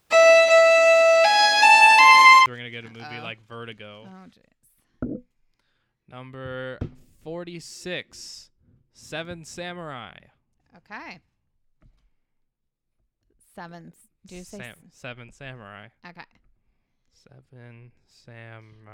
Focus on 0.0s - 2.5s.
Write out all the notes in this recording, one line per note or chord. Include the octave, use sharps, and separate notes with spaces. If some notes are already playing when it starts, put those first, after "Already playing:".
E5
E5
G#5
A5
C6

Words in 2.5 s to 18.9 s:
we're gonna get a movie Uh-oh. like Vertigo. Oh, jeez. Number forty-six, Seven Samurai. Okay. Seven. Do you say? Sam- s- Seven Samurai. Okay. Seven Samurai.